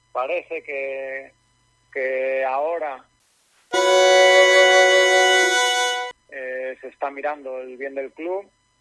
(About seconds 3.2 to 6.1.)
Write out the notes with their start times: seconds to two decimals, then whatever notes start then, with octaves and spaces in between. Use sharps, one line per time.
3.74 F4 F#4 B4 C#5 F#5 B5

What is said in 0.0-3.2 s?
Parece que, que ahora